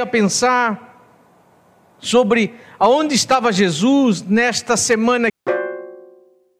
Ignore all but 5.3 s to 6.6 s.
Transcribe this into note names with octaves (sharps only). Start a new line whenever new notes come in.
F4 F#4 C5 D5